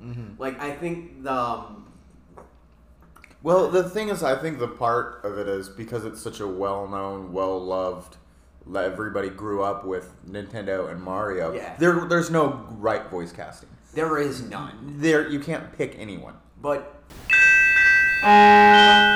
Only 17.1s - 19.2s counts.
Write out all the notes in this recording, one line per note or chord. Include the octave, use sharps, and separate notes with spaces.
G6 B6 E7
G6 B6
G#3
F#6 G7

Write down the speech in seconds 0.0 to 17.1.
Like, I think the um, Well, the thing is, I think the part of it is because it's such a well-known, well-loved. Everybody grew up with Nintendo and Mario. Yeah. There, there's no right voice casting. there is none. There, you can't pick anyone. But